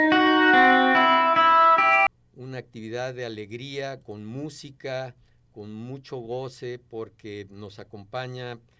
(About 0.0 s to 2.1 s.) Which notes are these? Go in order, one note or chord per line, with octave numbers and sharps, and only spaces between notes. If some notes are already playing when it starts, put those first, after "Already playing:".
Already playing: D#4
F#4
C4
E4
E4
G4